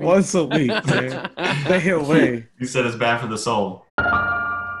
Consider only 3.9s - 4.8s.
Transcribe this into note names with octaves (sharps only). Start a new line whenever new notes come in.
F6
F5
D6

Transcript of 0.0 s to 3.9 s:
Once a week, man. Stay away. You said it's bad for the soul.